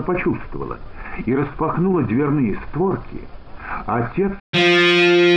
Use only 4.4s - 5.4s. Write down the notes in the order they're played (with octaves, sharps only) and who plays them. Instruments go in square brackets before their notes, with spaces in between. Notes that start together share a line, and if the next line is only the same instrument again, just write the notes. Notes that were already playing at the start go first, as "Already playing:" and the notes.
[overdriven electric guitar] F3